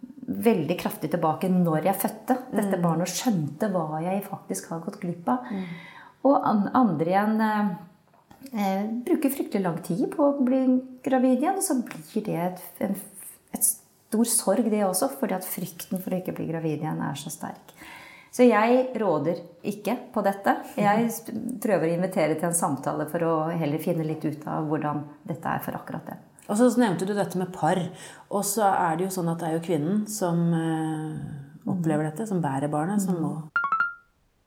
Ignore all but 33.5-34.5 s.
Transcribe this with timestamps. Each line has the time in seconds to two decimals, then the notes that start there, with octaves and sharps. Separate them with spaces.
33.56 F6
33.64 C#6
33.72 E6
33.80 F6